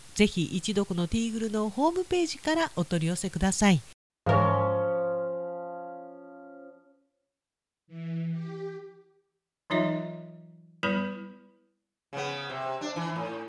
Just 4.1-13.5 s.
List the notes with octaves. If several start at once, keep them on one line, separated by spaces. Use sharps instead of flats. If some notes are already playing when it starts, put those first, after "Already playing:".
G#2 E3 F3 C#4 A#4
E3
G4
E3 F#3 D#4 F4 D#5 E5
G3 B3 E4 B4 B5
C#3 B3
C3
D4
E3
A2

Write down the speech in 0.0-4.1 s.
ぜひ一度このティーグルのホームページからお取り寄せください。